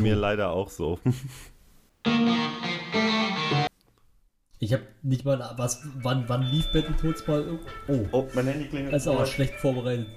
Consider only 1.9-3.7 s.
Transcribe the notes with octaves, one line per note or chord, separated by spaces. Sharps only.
D#3 A#3
F3
D#3
F3
G3 A3
A3
G3
D#3
D3